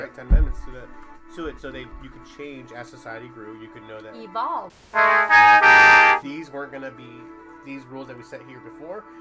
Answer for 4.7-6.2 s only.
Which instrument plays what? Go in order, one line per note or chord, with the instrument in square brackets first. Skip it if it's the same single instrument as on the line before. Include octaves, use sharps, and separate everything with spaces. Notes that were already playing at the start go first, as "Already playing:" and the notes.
[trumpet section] G#3 A3
D#4 G#5
A#3 D#4 G4 G#4 A5